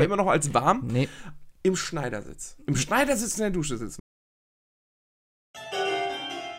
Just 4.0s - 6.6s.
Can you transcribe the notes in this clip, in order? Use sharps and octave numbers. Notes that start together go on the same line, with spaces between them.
E5 A5
G4 B4 C#5 D#5 E5 F#5
D#4 F4 G4
C#4 G5
F4 E5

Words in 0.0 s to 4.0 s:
immer noch als warm. nee, Im Schneidersitz. Im Schneidersitz in der Dusche sitzen.